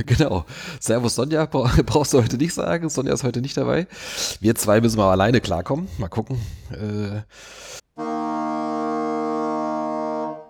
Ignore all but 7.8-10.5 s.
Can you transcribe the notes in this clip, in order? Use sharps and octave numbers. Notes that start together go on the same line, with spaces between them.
D#3 A#3 D#4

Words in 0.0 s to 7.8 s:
Genau. Servus Sonja, brauchst du heute nicht sagen. Sonja ist heute nicht dabei. Wir zwei müssen mal alleine klarkommen. Mal gucken, äh, äh,